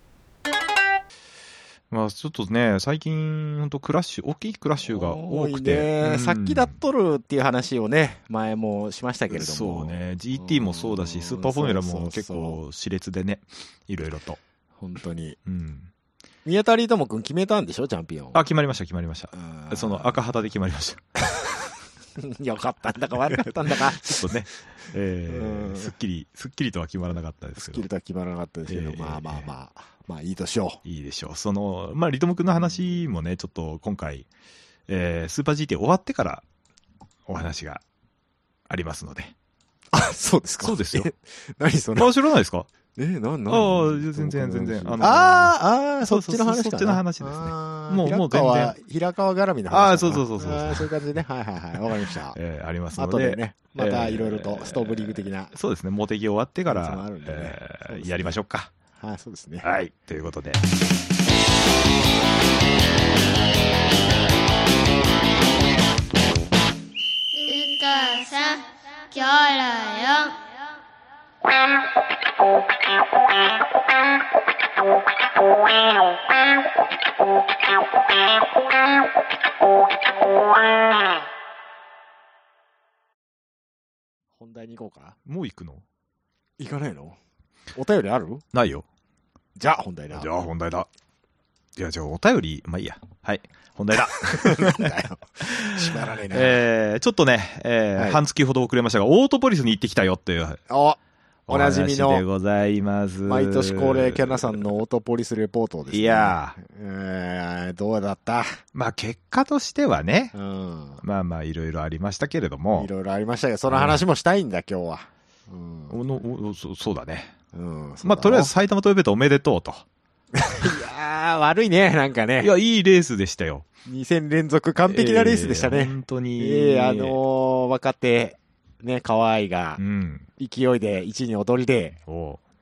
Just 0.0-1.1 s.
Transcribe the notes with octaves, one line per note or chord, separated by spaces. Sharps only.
D4
G#4
E4
G#4
G4